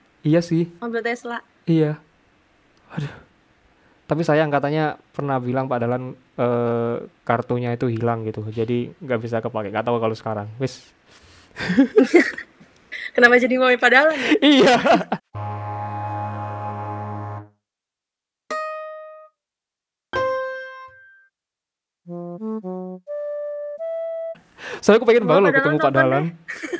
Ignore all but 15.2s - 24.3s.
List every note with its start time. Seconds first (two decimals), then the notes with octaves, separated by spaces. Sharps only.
15.35 G#2 C#4 D#4 F4 G#5
18.50 D#5
20.13 C5 G6
22.06 F3
22.39 A3
22.63 F#3
23.08 D5
23.79 E5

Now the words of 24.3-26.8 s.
Saya aku pengen banget loh ketemu Pak Dalan.